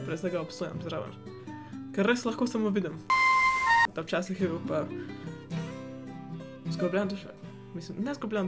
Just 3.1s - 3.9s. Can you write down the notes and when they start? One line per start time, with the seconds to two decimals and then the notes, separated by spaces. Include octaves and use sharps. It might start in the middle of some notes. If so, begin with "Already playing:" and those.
Already playing: C6
3.67 A#5